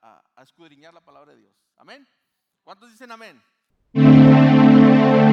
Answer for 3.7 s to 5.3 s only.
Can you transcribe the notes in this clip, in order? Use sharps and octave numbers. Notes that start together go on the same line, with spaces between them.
D3 A3 C4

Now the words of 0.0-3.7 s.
a, escudriñar la palabra de Dios. Amén. ¿Cuántos dicen amén?